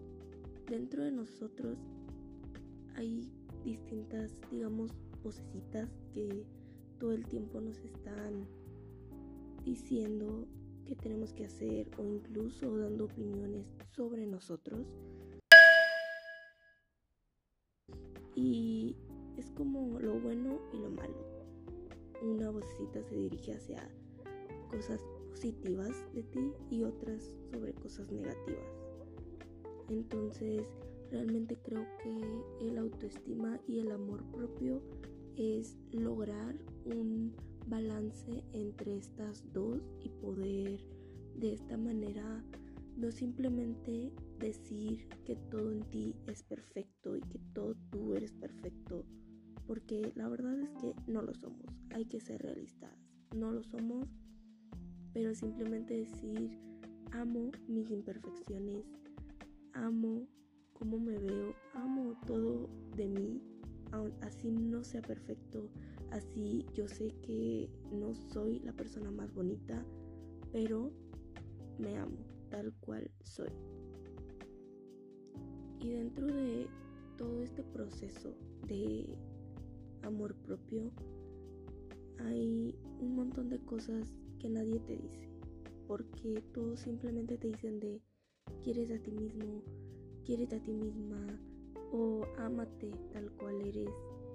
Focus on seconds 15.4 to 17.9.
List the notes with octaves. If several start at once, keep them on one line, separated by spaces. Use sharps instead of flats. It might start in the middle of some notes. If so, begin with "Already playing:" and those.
E5 G#6 F#7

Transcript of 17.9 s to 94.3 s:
Y es como lo bueno y lo malo. Una vocecita se dirige hacia cosas positivas de ti y otras sobre cosas negativas. Entonces, realmente creo que el autoestima y el amor propio es lograr un balance entre estas dos y poder de esta manera no simplemente decir que todo en ti es perfecto y que todo tú eres perfecto, porque la verdad es que no lo somos, hay que ser realistas, no lo somos, pero simplemente decir amo mis imperfecciones, amo cómo me veo, amo todo de mí así no sea perfecto, así yo sé que no soy la persona más bonita, pero me amo tal cual soy. Y dentro de todo este proceso de amor propio, hay un montón de cosas que nadie te dice, porque todos simplemente te dicen de quieres a ti mismo, quieres a ti misma, o ámate tal cual eres.